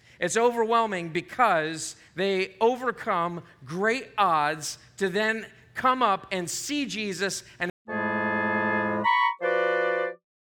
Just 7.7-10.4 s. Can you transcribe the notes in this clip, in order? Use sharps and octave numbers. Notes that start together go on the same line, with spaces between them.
F2 A2 G#3 A3 G#4 A5
A#5 B5 C#6
F3 F#4 B4 C5 D5